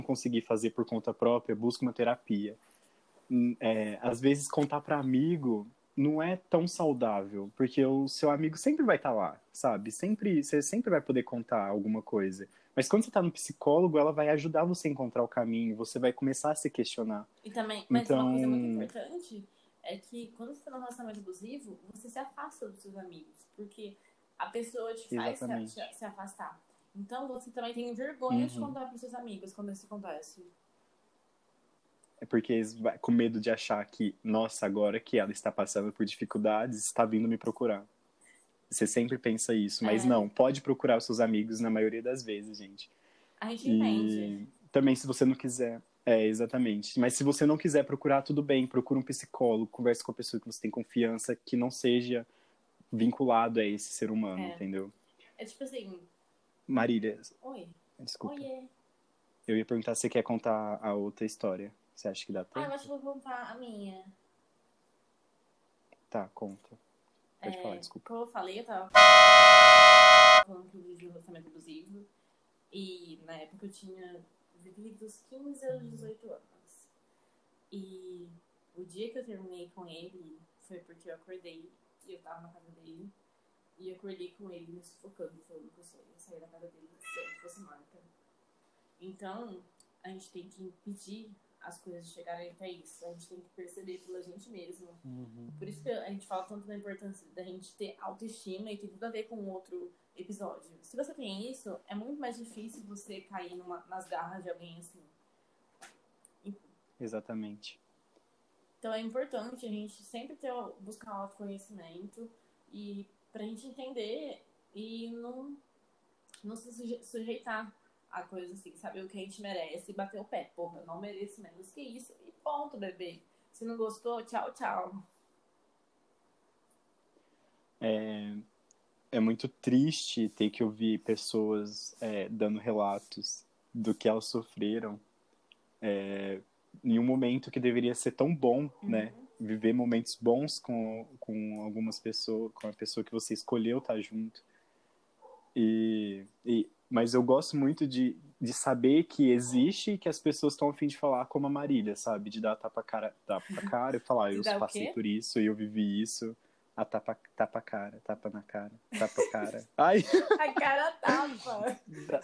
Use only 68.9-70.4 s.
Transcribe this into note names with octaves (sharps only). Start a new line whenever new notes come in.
D#5 E5 F#5 C6